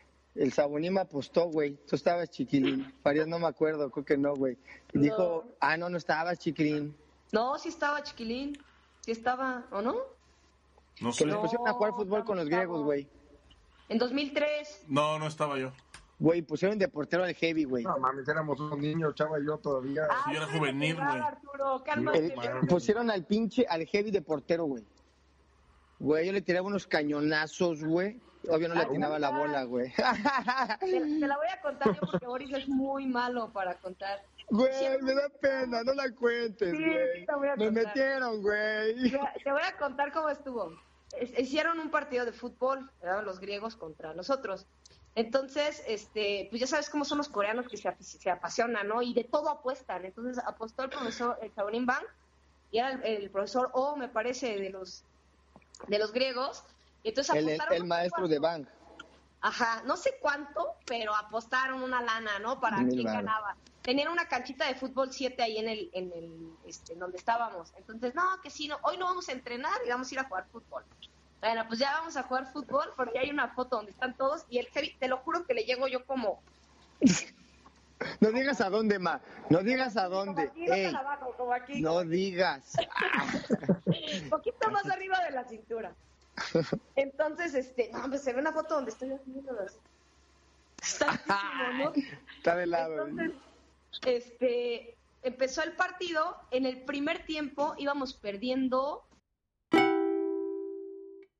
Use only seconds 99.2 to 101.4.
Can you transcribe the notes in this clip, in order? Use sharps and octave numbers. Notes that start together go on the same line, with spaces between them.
E4 G4 F#5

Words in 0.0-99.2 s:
el Saboní me apostó, güey. Tú estabas chiquilín. Farías, no me acuerdo, creo que no, güey. Y No. dijo, ah, no, no estabas chiquilín. No, sí estaba chiquilín. Sí estaba, ¿o no? No Que sé. No, pusieron a jugar fútbol con los griegos, güey. En 2003. No, no estaba yo. Güey, pusieron de portero al heavy, güey. No mames, éramos unos niños, chava y yo todavía. Ah, yo era sí, juvenil, güey. Arturo, cálmate. El- pusieron al pinche, al heavy de portero, güey. Güey, yo le tiraba unos cañonazos, güey. Obvio no le Ah, atinaba la bola, güey. Te, te la voy a contar yo porque Boris es muy malo para contar. Güey, me da pena, no la cuentes, Sí, güey. sí te voy a me metieron, güey. Te voy a contar cómo estuvo. Es- Hicieron un partido de fútbol, ¿verdad? los griegos contra nosotros. Entonces, este, pues ya sabes cómo son los coreanos que se, apasionan, ¿no? Y de todo apuestan. Entonces apostó el profesor, el Shaolin Bank, y era el, el profesor O, me parece, de los de los griegos. Y entonces El, apostaron el maestro cuánto. de Bang. Ajá, no sé cuánto, pero apostaron una lana, ¿no? Para Mil quién ganaba. Tenían una canchita de fútbol 7 ahí en el, en el, este, en donde estábamos. Entonces, no, que sí, no, hoy no vamos a entrenar y vamos a ir a jugar fútbol. Bueno, pues ya vamos a jugar fútbol, porque hay una foto donde están todos y el heavy, te lo juro que le llego yo como, No digas a dónde, ma. No digas a dónde. como aquí, no Ey, abajo, como aquí, no digas. un poquito más arriba de la cintura. Entonces, este, no, pues se ve una foto donde estoy haciendo las... Está ¿no? Está de lado. Entonces, este, empezó el partido, en el primer tiempo íbamos perdiendo,